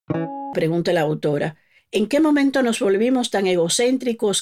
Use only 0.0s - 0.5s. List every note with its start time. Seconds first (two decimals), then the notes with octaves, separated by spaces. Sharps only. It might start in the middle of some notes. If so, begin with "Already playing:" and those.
0.10 D#3
0.14 E3 C#4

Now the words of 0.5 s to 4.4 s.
pregunta la autora. ¿En qué momento nos volvimos tan egocéntricos